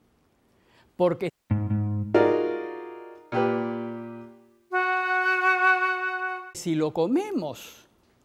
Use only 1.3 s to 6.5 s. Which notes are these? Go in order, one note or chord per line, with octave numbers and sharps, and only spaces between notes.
G#2
G#2
D#4 F4 F#4 G#4 A#4 D5
A#2 G4 B4
F#4 F#5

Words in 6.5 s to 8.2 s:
si lo comemos,